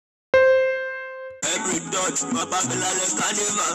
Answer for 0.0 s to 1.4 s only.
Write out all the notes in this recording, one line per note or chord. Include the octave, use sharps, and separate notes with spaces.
C5